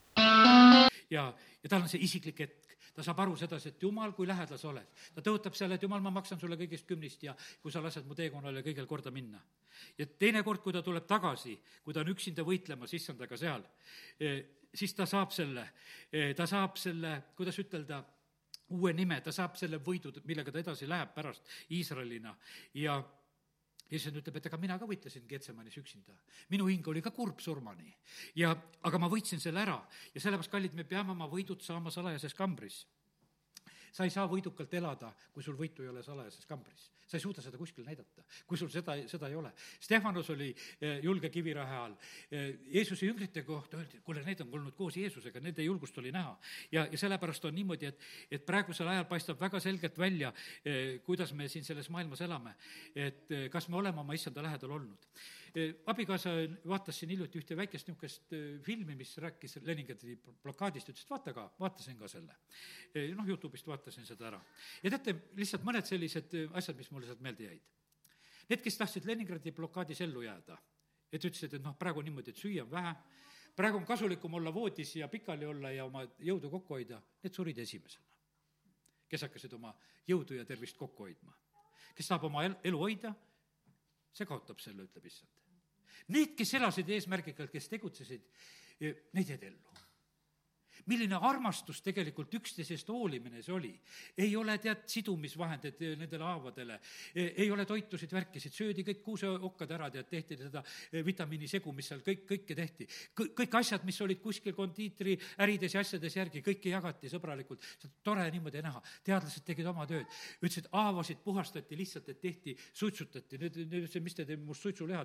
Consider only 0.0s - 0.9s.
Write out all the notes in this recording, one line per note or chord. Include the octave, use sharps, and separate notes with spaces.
A3
B3
C4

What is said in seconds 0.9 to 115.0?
ja, ja tal on see isiklik hetk, ta saab aru sedasi, et jumal, kui lähedal sa oled. ta tõotab seal, et jumal, ma maksan sulle kõigest kümnist ja kui sa lased mu teekonnale kõigel korda minna. ja teinekord, kui ta tuleb tagasi, kui ta on üksinda võitlemas issandaga seal, eh, siis ta saab selle, eh, ta saab selle, kuidas ütelda, uue nime, ta saab selle võidu, millega ta edasi läheb pärast Iisraelina ja issand ütleb, et ega mina ka võitlesin Getsemanis üksinda. minu hing oli ka kurb surmani. Ja, aga ma võitsin selle ära. Ja sellepärast, kallid, me peame oma võidud saama salajases kambris sa ei saa võidukalt elada, kui sul võitu ei ole salajases kambris. sa ei suuda seda kuskil näidata, kui sul seda, seda ei ole. Stefanos oli eh, julge kivirahe all. Eh, Jeesuse jüngrite kohta öeldi, kuule, need on olnud koos Jeesusega, nende julgust oli näha. ja, ja sellepärast on niimoodi, et, et praegusel ajal paistab väga selgelt välja, eh, kuidas me siin selles maailmas elame. et kas me oleme oma issanda lähedal olnud. abikaasa vaatas siin hiljuti ühte väikest niisugust filmi, mis rääkis Leningradi blokaadist, ütles, et vaata ka, vaatasin ka selle. noh, Youtube'ist vaatasin vaatasin seda ära. ja teate, lihtsalt mõned sellised äh, asjad, mis mulle sealt meelde jäid. Need, kes tahtsid Leningradi blokaadis ellu jääda, et ütlesid, et noh, praegu on niimoodi, et süüa on vähe, praegu on kasulikum olla voodis ja pikali olla ja oma jõudu kokku hoida, need surid esimesena. kes hakkasid oma jõudu ja tervist kokku hoidma. kes tahab oma el-, elu hoida, see kaotab selle, ütleb issand. Need, kes elasid eesmärgiga, kes tegutsesid, neid jäid ellu milline armastus tegelikult üksteisest hoolimine see oli. ei ole tead sidumisvahendeid nendele haavadele, ei ole toitusid, värkisid, söödi kõik kuuseokkad ära, tead, tehti seda vitamiinisegu, mis seal kõik, kõike tehti. kõik asjad, mis olid kuskil kondiitriärides ja asjades järgi, kõike jagati sõbralikult, tore niimoodi näha. teadlased tegid oma tööd, ütlesid, haavasid puhastati lihtsalt, et tehti, suitsutati, nüüd, nüüd ütlesin, mis te teete, must suitsuliha